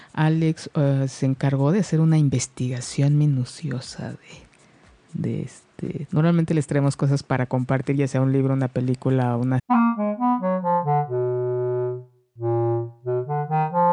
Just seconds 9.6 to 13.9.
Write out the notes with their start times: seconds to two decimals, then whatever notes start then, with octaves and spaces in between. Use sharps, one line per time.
9.70 B3
9.74 A#3
9.97 G#3
10.19 B3
10.41 F#3
10.63 F3
10.85 D3
11.06 B2
12.38 A#2
13.05 B2
13.27 D3
13.49 D#3
13.71 F3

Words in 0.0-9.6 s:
Alex eh, se encargó de hacer una investigación minuciosa de, este, normalmente les traemos cosas para compartir, ya sea un libro, una película, una